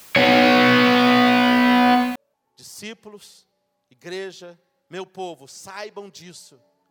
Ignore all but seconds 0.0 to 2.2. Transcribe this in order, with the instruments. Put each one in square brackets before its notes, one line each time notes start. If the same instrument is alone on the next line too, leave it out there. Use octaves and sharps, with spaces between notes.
[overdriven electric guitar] B3 C#5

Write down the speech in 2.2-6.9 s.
discípulos, igreja, meu povo, saibam disso.